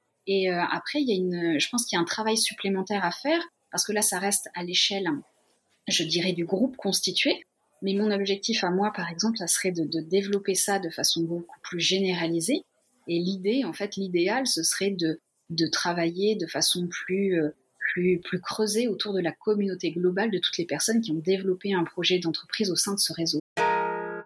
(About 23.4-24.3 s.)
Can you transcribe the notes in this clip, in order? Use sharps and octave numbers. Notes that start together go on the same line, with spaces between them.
F3 G#3 A#4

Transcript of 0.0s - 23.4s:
et euh, après, il y a une, je pense qu'il y a un travail supplémentaire à faire parce que là, ça reste à l'échelle je dirais, du groupe constitué. Mais mon objectif à moi, par exemple, ça serait de, de développer ça de façon beaucoup plus généralisée. Et l'idée, en fait, l'idéal, ce serait de, de travailler de façon plus, euh, plus, plus creusée autour de la communauté globale de toutes les personnes qui ont développé un projet d'entreprise au sein de ce réseau.